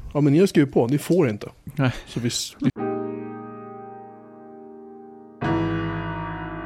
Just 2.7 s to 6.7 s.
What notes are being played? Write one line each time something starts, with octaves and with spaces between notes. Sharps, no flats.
A#2 G#3 D#4 G4
G#1 G#2 E3